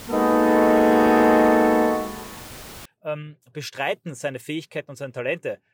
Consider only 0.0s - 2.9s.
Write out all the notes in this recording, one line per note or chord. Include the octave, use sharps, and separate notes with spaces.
G#3 A#3 B3 D#4 F#4 A4